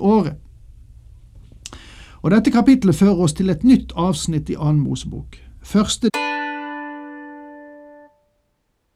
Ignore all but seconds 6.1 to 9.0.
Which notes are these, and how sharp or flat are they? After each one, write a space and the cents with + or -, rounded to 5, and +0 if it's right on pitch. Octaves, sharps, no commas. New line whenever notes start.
D4 +0 B4 +0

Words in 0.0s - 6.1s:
året. Og Dette kapitlet fører oss til et nytt avsnitt i annen Mosebok. Første